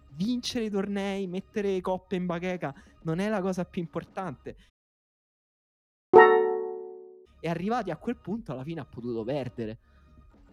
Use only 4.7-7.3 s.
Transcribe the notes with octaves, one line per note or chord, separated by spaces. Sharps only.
F#4 A4 A#5